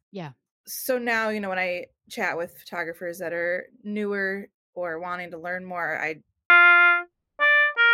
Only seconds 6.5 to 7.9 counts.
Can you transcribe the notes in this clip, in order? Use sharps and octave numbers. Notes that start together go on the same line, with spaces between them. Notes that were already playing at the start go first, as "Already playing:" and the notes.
Already playing: F4
D5
A#4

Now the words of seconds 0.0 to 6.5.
Yeah. So now, you know, when I chat with photographers that are newer or wanting to learn more, I